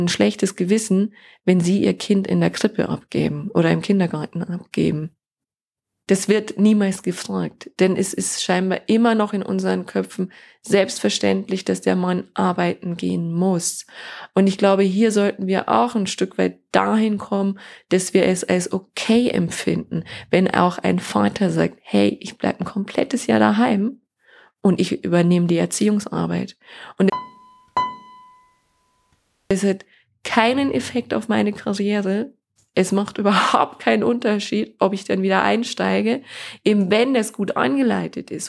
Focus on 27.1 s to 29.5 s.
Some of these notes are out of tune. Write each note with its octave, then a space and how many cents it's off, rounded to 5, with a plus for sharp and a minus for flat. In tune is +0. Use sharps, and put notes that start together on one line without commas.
B5 +30
B5 +25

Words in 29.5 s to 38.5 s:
es hat keinen Effekt auf meine Karriere. Es macht überhaupt keinen Unterschied, ob ich dann wieder einsteige, eben wenn es gut angeleitet ist